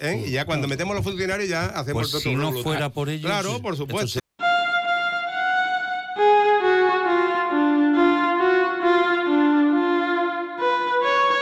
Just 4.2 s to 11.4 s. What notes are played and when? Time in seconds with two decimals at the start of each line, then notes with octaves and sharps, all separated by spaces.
4.42 F5
4.85 F5
5.30 F#5
6.18 G#4
6.62 F#4
7.06 F4
7.51 D4
7.95 F4
8.39 F#4
8.82 F4
9.28 D4
9.72 F4
10.59 B4
11.04 C#5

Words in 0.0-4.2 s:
¿eh? Y ya cuando metemos los funcionarios ya hacemos Pues todo si no fuera por ellos, Claro, por esto supuesto,